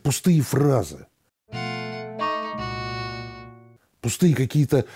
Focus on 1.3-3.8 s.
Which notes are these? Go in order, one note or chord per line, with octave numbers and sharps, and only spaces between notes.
B2 F3 A3 F4 F#5
D#4 D#5 C#6 D6
C2 A#2 G#3 F#4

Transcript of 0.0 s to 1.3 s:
пустые фразы?